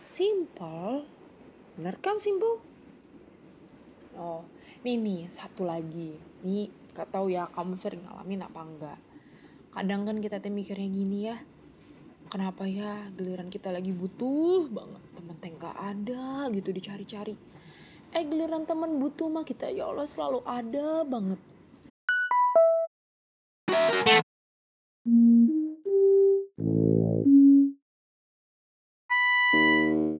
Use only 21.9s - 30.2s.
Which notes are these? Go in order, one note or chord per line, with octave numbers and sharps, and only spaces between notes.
F#6
B5
E5
F#4 E5
F#4 A#4
E3 A3 F#5
A#3
D#4
G4
A1
C#4
B5
D#2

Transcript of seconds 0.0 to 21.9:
Simple bener kan simple? Oh nih nih satu lagi. Nih gak tahu ya kamu sering ngalamin apa enggak. Kadang kan kita teh mikirnya gini ya kenapa ya? Giliran kita lagi butuh banget teman teh gak ada gitu dicari-cari. Eh giliran teman butuh mah kita ya Allah selalu ada banget.